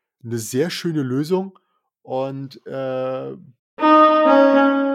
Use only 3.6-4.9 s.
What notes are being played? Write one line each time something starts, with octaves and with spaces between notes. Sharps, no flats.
D#4
C#4